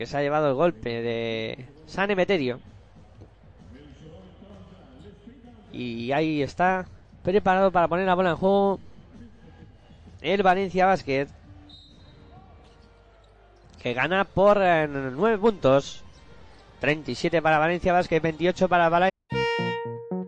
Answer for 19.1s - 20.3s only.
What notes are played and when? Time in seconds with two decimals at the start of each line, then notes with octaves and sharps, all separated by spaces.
19.32 C2 A#4
19.59 A#2 F3
19.85 A#2
20.11 F#3